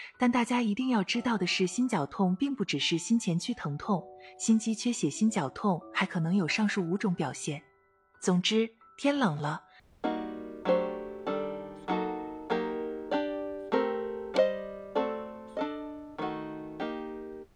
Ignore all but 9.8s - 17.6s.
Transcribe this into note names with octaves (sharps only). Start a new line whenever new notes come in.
G3 A#3 D#4 F#4
F#3 A3 D4 G4 C5
D#3 G3 D4 A4
F#3 A#3 D#4 F#4 A4
F#3 A#3 D#4 G4 A#4
D4 G4 D5
A3 C4 G4 A#4
G3 D4 F#4 C5 D#5
A3 C4 F#4 A4 D5
D4 A4 D#5
D#3 A3 D#4 F#4
A#3 D#4 G4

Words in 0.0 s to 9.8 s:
但大家一定要知道的是，心绞痛并不只是心前区疼痛，心肌缺血心绞痛还可能有上述五种表现。总之，天冷了，